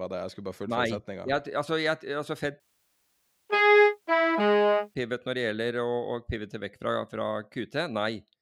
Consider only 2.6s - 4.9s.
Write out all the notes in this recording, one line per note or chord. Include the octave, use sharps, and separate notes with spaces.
G#4
E4
G#3